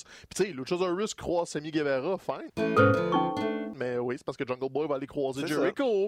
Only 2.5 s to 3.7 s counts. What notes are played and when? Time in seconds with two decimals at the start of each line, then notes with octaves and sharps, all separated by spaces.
2.57 E3 A3 C#4
2.77 G#2 B2 C#4 A4 B4 C5
2.94 D2 F3
3.12 C#4 D#4 C#6
3.37 A3 D4